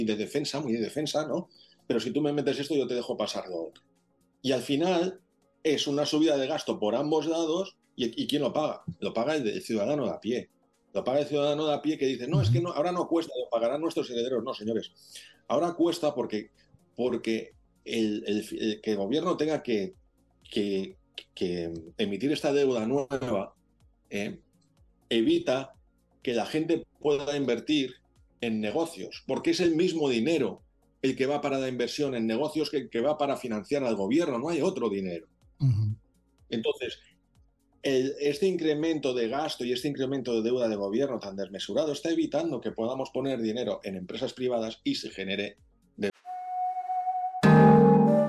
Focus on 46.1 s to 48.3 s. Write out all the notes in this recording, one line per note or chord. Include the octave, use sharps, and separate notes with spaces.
F#5
D#3 G3 A3 C4 G#5
D5